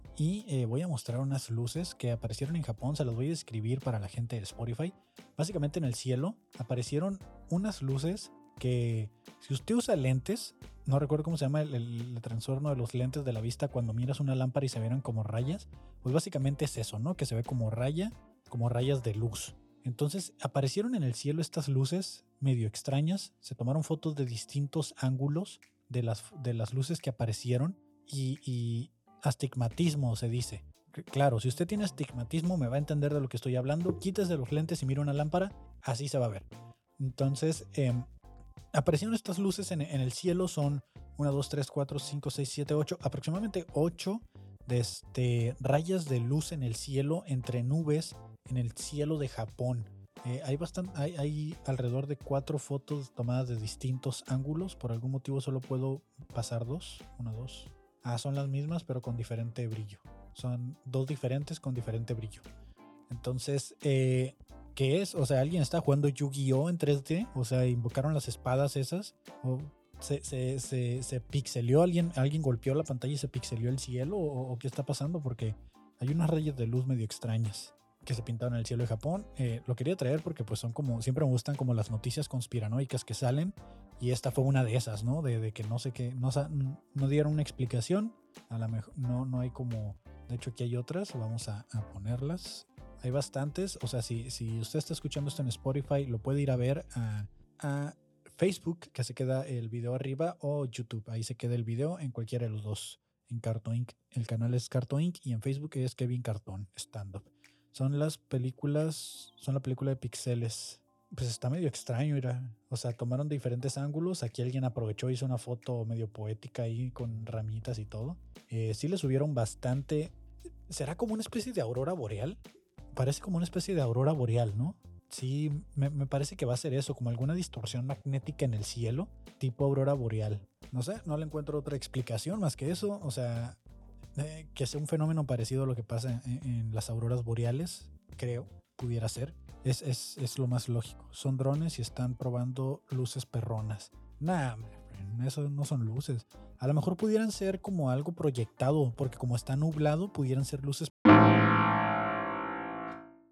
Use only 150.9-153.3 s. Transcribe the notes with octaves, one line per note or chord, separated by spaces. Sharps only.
A1 G#2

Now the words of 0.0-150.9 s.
Y eh, voy a mostrar unas luces que aparecieron en Japón. Se las voy a describir para la gente de Spotify. Básicamente en el cielo aparecieron unas luces que si usted usa lentes, no recuerdo cómo se llama el, trastorno de los lentes de la vista cuando miras una lámpara y se vieron como rayas, pues básicamente es eso, ¿no? Que se ve como raya, como rayas de luz. Entonces aparecieron en el cielo estas luces medio extrañas, se tomaron fotos de distintos ángulos de las, de las luces que aparecieron y astigmatismo se dice. Claro, si usted tiene astigmatismo me va a entender de lo que estoy hablando, quítese los lentes y mira una lámpara, así se va a ver. Entonces, eh, aparecieron estas luces en, el cielo, son 1, 2, 3, 4, 5, 6, 7, 8, aproximadamente 8 de este, rayas de luz en el cielo entre nubes en el cielo de Japón. Eh, hay, bastante, hay, hay, alrededor de cuatro fotos tomadas de distintos ángulos. Por algún motivo solo puedo pasar dos. Una, dos. Ah, son las mismas, pero con diferente brillo. Son dos diferentes con diferente brillo. Entonces, eh, ¿qué es? O sea, alguien está jugando Yu-Gi-Oh en 3D, o sea, invocaron las espadas esas, o se, se, se, pixelió, alguien, alguien golpeó la pantalla y se pixelió el cielo, o, qué está pasando, porque hay unas rayas de luz medio extrañas que se pintaron en el cielo de Japón. Eh, lo quería traer porque pues son como, siempre me gustan como las noticias conspiranoicas que salen, y esta fue una de esas, ¿no? De, que no sé qué, no, no dieron una explicación, a lo mejor no, no hay como, de hecho aquí hay otras, vamos a, ponerlas hay bastantes. O sea, si, si usted está escuchando esto en Spotify, lo puede ir a ver a, Facebook, que se queda el video arriba, o YouTube. Ahí se queda el video en cualquiera de los dos. En Cartoon Inc. El canal es Cartoon Inc. y en Facebook es Kevin Cartón Stand Up. Son las películas, son la película de pixeles. Pues está medio extraño, era. O sea, tomaron diferentes ángulos. Aquí alguien aprovechó, hizo una foto medio poética ahí con ramitas y todo. Eh, sí le subieron bastante. ¿Será como una especie de aurora boreal? parece como una especie de aurora boreal, ¿no? Sí, me, parece que va a ser eso, como alguna distorsión magnética en el cielo, tipo aurora boreal. No sé, no le encuentro otra explicación más que eso. O sea, eh, que sea un fenómeno parecido a lo que pasa en, las auroras boreales, creo, pudiera ser. Es, es, lo más lógico. Son drones y están probando luces perronas. Nah, eso no son luces. A lo mejor pudieran ser como algo proyectado, porque como está nublado, pudieran ser luces